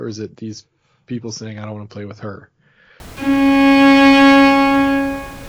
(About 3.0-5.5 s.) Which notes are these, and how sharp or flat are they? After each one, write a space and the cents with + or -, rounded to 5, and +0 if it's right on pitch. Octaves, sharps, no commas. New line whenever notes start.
C#4 -15